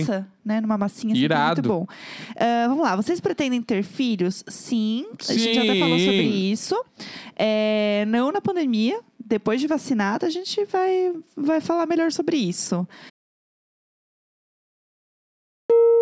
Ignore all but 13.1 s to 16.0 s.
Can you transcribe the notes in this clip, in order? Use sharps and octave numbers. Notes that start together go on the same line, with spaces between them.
A#4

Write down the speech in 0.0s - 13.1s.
massa. Né, numa massinha assim, que é Irado. muito bom. Ah, vamos lá, vocês pretendem ter filhos? Sim. A gente até falou Sim. sobre isso. É, não na pandemia. Depois de vacinada, a gente vai, vai falar melhor sobre isso.